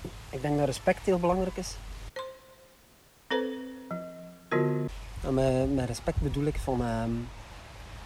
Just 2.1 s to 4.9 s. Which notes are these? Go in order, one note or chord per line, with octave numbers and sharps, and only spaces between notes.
C5 C6
C4 A4 B4 C5
F3
D3 F3 B3 F4 F#4 A#4